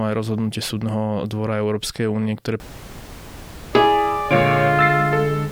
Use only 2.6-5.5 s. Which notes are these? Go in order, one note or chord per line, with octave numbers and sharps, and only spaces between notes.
E4 G#4 D5
A#2 D3 G#3 F4 C#5 D7
E6 A6 C7
A4